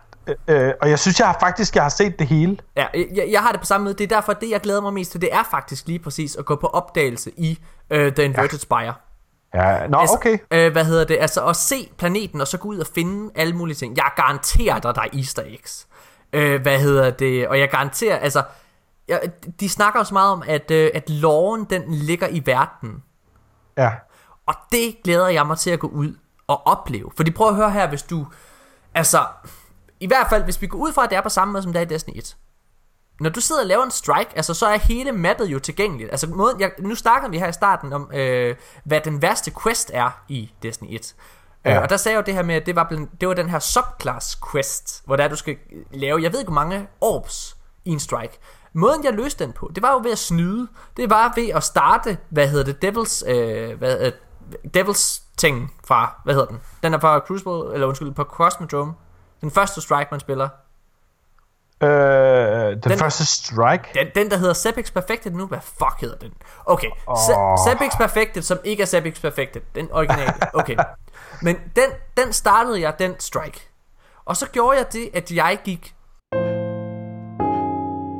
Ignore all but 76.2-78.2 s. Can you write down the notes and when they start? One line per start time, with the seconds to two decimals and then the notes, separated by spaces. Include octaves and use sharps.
76.32 A2 F3 C5
77.39 F#2 D#3 F#3 G#4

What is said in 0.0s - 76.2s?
Øh, og jeg synes jeg har, faktisk, jeg har set det hele. ja, jeg, jeg har det på samme måde. Det er derfor, det, jeg glæder mig mest til, det er faktisk lige præcis at gå på opdagelse i uh, The Inverted ja. Spire. Ja, nå, Altså, okay. Øh, hvad hedder det? Altså at se planeten, og så gå ud og finde alle mulige ting. Jeg garanterer dig, der er easter eggs. Øh, hvad hedder det? Og jeg garanterer, altså... Jeg, de snakker også meget om, at, øh, at loven, den ligger i verden. Ja. Og det glæder jeg mig til at gå ud og opleve. Fordi prøv at høre her, hvis du... Altså, i hvert fald, hvis vi går ud fra, at det er på samme måde, som det er i Destiny 1. Når du sidder og laver en strike, altså så er hele mappet jo tilgængeligt. Altså måden, jeg, nu snakker vi her i starten om, øh, hvad den værste quest er i Destiny 1. Ja. Ja. Øh, og der sagde jeg jo det her med, at det var, blandt, det var den her subclass quest, hvor der du skal lave, jeg ved ikke hvor mange orbs i en strike. Måden jeg løste den på, det var jo ved at snyde. Det var ved at starte, hvad hedder det, Devils, øh, hvad, øh, Devils ting fra, hvad hedder den? Den er fra Crucible, eller undskyld, på Cosmodrome. Den første strike, man spiller. Øh, den, første strike. Den, den der hedder Sepix Perfected nu, hvad fuck hedder den? Okay, oh. Sepix Perfected, som ikke er Sepix Perfected, den originale, okay. Men den, den startede jeg, den strike. Og så gjorde jeg det, at jeg gik,